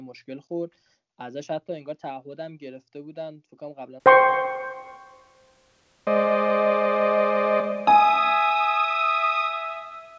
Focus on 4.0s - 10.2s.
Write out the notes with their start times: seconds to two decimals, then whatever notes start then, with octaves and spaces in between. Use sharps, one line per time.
4.06 C5 G5 C6 C#6
6.07 G#3 C5 D5 D#5
7.87 E5 G#5 D#6